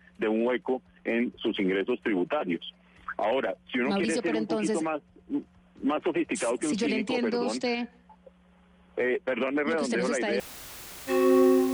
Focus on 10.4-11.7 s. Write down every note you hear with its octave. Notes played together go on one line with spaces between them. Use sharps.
C4 F#4